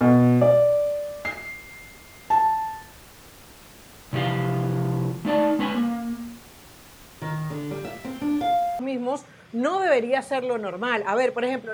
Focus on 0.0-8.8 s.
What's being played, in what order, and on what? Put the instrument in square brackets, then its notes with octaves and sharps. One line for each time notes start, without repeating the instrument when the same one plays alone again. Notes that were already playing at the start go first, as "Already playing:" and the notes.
[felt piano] B2
D5
C7
A5
[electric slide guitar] C3 E3 F3 G4 F5
A3 D#4 D5 A5
G#3 C#4 B4 G5 G#5
A#3
[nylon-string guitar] D#3
D3
G3
E5
C4
D4
F5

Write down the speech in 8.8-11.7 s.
mismos, no debería ser lo normal. A ver, por ejemplo,